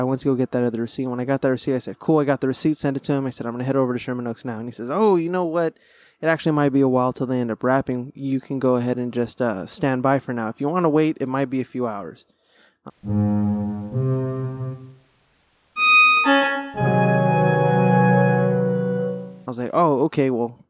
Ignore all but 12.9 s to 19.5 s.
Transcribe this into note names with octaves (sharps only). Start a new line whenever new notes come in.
G#2
C3
D#6
C#4 A5
C3 D#3 F#3 G#3 G#5
B4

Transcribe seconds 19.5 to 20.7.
was like, oh, okay, well,